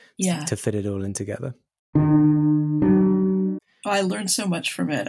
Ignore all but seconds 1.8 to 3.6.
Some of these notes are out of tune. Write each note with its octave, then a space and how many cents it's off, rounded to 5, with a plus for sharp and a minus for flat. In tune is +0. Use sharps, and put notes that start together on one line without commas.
D#3 -40 D4 +40
F#3 +45 D4 +30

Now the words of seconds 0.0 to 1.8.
Yeah, to fit it all in together.